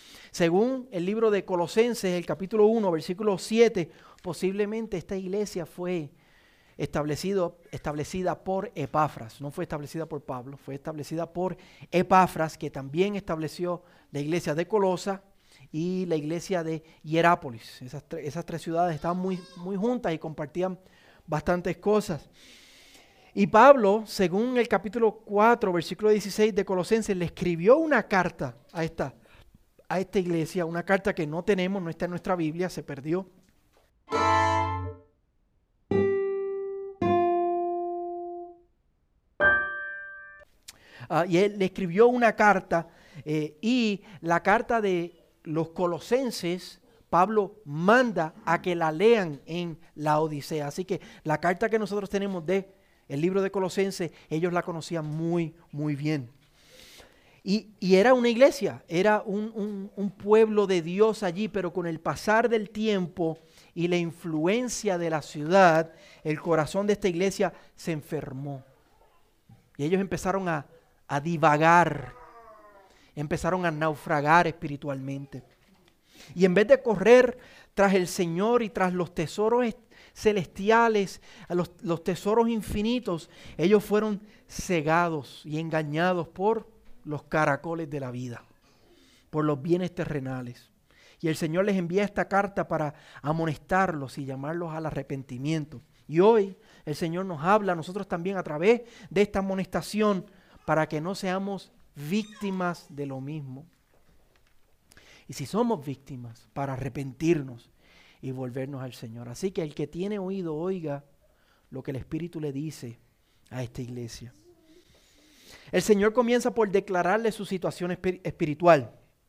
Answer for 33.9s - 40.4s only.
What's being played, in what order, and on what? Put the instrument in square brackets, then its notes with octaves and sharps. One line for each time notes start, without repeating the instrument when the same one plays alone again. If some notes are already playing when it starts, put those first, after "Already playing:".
[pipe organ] F#2 [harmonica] E4 B5 [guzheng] A4 A#4 D5 [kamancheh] A5 C6
[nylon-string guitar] G4
F4
[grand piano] D5 G6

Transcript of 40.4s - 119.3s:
Ah, y él le escribió una carta eh, y la carta de los colosenses, Pablo manda a que la lean en la Odisea. Así que la carta que nosotros tenemos de el libro de Colosenses, ellos la conocían muy, muy bien. Y, era una iglesia, era un, un, pueblo de Dios allí, pero con el pasar del tiempo y la influencia de la ciudad, el corazón de esta iglesia se enfermó. Y ellos empezaron a, a divagar empezaron a naufragar espiritualmente. Y en vez de correr tras el Señor y tras los tesoros celestiales, los, los tesoros infinitos, ellos fueron cegados y engañados por los caracoles de la vida, por los bienes terrenales. Y el Señor les envía esta carta para amonestarlos y llamarlos al arrepentimiento. Y hoy el Señor nos habla a nosotros también a través de esta amonestación para que no seamos víctimas de lo mismo. Y si somos víctimas, para arrepentirnos y volvernos al Señor. Así que el que tiene oído, oiga lo que el Espíritu le dice a esta iglesia. El Señor comienza por declararle su situación espiritual.